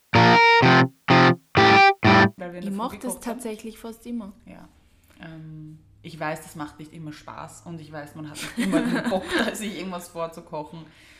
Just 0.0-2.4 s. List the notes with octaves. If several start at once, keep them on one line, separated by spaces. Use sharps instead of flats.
A#2 F3 A#4
C3 F3
C3 F3
A2 G3 G4
A2 G3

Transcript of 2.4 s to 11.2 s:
Weil wir Ich der mache das haben. tatsächlich fast immer. Ja. Ähm, ich weiß, das macht nicht immer Spaß und ich weiß, man hat nicht immer den Bock, da sich irgendwas vorzukochen.